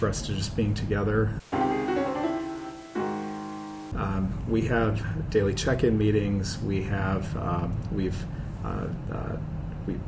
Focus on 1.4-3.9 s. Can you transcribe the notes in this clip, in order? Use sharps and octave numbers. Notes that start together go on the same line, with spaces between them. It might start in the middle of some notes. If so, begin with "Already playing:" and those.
C#2 C3 D#3 F4
G4
G#4
F#4
C#4
C4
D4
E4
G#2 D#3 F#4